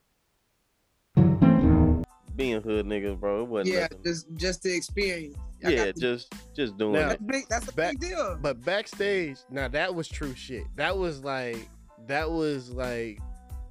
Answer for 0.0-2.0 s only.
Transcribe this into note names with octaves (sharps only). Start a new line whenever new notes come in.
G2 D3 E3 F#3
E3 A3 C4 C#4
D1 E2 D#3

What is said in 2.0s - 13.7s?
being hood niggas, bro. It wasn't Yeah, nothing. just just the experience. I yeah, got just just doing Now- it. that's big. That's a Back- big deal. But backstage, now that was true shit. That was like that was like